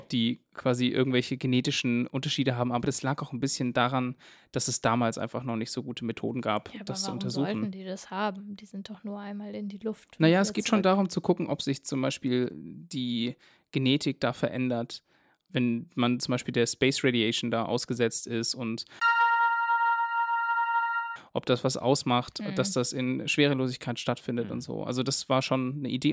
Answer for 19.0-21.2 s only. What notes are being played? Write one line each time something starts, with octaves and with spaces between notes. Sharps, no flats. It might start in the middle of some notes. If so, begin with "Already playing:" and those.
A#5 F6